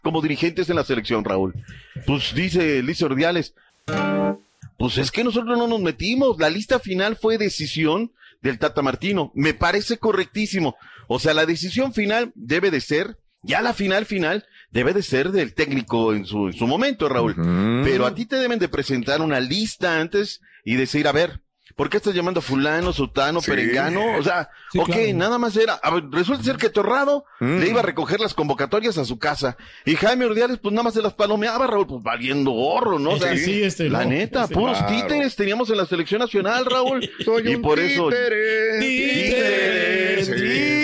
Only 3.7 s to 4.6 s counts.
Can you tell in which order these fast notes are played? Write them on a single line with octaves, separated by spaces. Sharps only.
D#3 G3 D4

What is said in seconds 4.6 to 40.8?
pues es que nosotros no nos metimos. La lista final fue decisión del Tata Martino. Me parece correctísimo. O sea, la decisión final debe de ser, ya la final final, debe de ser del técnico en su, en su momento, Raúl. Pero a ti te deben de presentar una lista antes y decir, a ver, ¿por qué estás llamando a fulano, sutano, Sí. perengano? O sea, Sí, ok, claro. nada más era, a ver, resulta ser que Torrado le iba a recoger las convocatorias a su casa. Y Jaime Ordiales, pues nada más se las palomeaba, Raúl, pues valiendo gorro, ¿no? O sea, Sí, sí, este, la no, neta, puros claro. títeres teníamos en la selección nacional, Raúl. Soy y un por eso. títere, Títeres, títere.